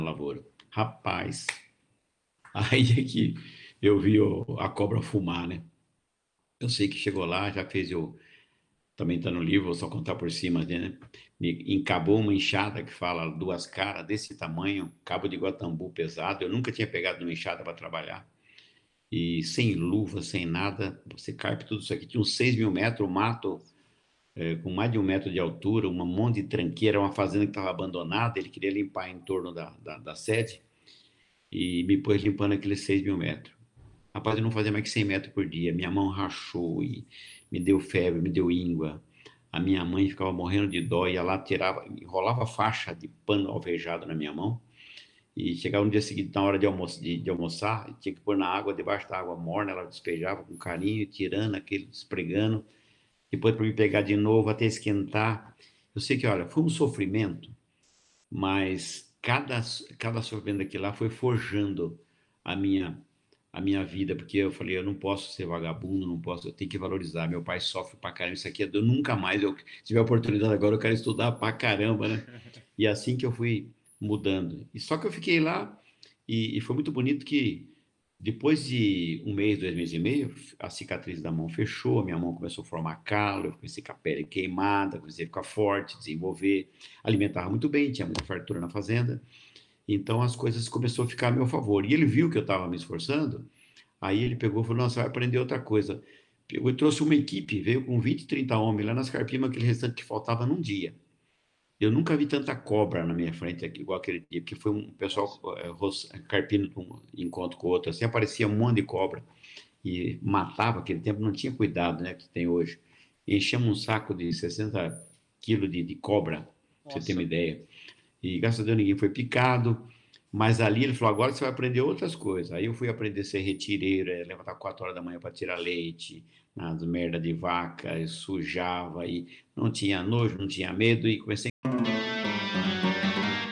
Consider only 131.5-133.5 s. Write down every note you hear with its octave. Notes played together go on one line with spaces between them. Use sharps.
C3
B2
A#2
A2 A3
G#2 G3
F#2
G2 F#3
F#2 G3
G2 A3
G2
G#2 A#3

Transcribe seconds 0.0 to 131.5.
lavoura. Rapaz, aí é que eu vi o, a cobra fumar, né? Eu sei que chegou lá, já fez eu também está no livro, vou só contar por cima, né? Me encabou uma enxada que fala duas caras desse tamanho, cabo de guatambu pesado. Eu nunca tinha pegado uma enxada para trabalhar e sem luva, sem nada, você carpe tudo isso aqui. Tinha uns 6 mil metros, mato é, com mais de um metro de altura, um monte de tranqueira, uma fazenda que estava abandonada, ele queria limpar em torno da, da, da, sede e me pôs limpando aqueles 6 mil metros. Rapaz, eu não fazia mais que 100 metros por dia, minha mão rachou e me deu febre, me deu íngua. A minha mãe ficava morrendo de dó, ia lá, tirava, enrolava faixa de pano alvejado na minha mão e chegava no dia seguinte, na hora de, almoço, de, de almoçar, tinha que pôr na água, debaixo da água morna, ela despejava com carinho, tirando aquele, esfregando, depois para me pegar de novo até esquentar. Eu sei que, olha, foi um sofrimento, mas cada, cada sofrimento daquilo lá foi forjando a minha a minha vida, porque eu falei, eu não posso ser vagabundo, não posso, eu tenho que valorizar. Meu pai sofre pra caramba, isso aqui é, eu nunca mais, eu se tiver oportunidade agora, eu quero estudar pra caramba, né? E assim que eu fui mudando. E só que eu fiquei lá e, e foi muito bonito que Depois de um mês, dois meses e meio, a cicatriz da mão fechou, a minha mão começou a formar calo, eu comecei com a pele queimada, comecei a ficar forte, desenvolver, alimentava muito bem, tinha muita fartura na fazenda, então as coisas começaram a ficar a meu favor. E ele viu que eu estava me esforçando, aí ele pegou e falou, nossa, vai aprender outra coisa. Eu trouxe uma equipe, veio com 20, 30 homens lá nas carpimas, aquele restante que faltava num dia. Eu nunca vi tanta cobra na minha frente, igual aquele dia, porque foi um pessoal é, carpindo um encontro com o outro, assim, aparecia um monte de cobra e matava, aquele tempo não tinha cuidado, né, que tem hoje. Enchemos um saco de 60 quilos de, de cobra, pra você ter uma ideia. E graças a Deus ninguém foi picado, mas ali ele falou: agora você vai aprender outras coisas. Aí eu fui aprender a ser retireiro, é, levantar 4 horas da manhã para tirar leite, nas merda de vaca, sujava, e não tinha nojo, não tinha medo, e comecei